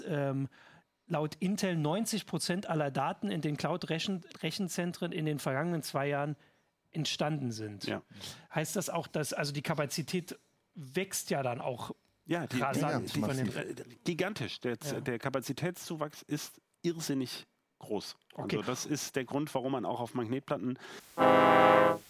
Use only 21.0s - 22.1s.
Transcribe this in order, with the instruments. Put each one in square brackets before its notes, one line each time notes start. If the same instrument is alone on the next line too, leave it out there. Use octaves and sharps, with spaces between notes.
[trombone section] G#2 C3 E3 C4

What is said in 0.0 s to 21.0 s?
Ähm, laut Intel 90 Prozent aller Daten in den Cloud-Rechenzentren in den vergangenen zwei Jahren entstanden sind. Ja. Heißt das auch, dass also die Kapazität wächst ja dann auch ja, die, rasant. Ja, die, äh, gigantisch. Der, ja. der Kapazitätszuwachs ist irrsinnig groß. Okay. Also das ist der Grund, warum man auch auf Magnetplatten